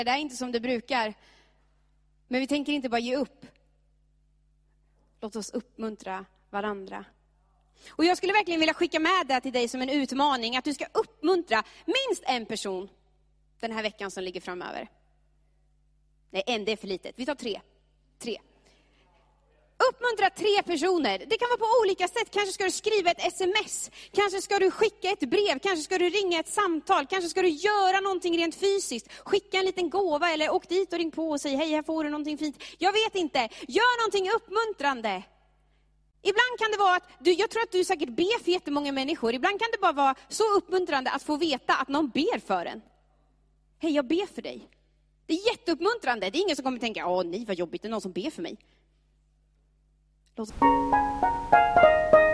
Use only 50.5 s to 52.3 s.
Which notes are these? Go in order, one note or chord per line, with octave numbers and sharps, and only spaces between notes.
C#4 G#4 B4 A#5 C#6
G#5 B5
F#5 A#5
F5 G#5
F5
D#5
D#5